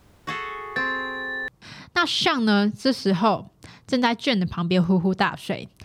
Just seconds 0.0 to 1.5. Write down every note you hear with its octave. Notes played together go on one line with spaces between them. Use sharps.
F#4 G#4 A4
C4 A6